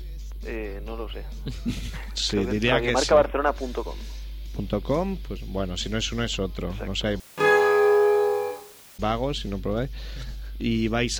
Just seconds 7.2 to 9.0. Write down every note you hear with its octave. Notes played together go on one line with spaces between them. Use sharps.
G2 G#4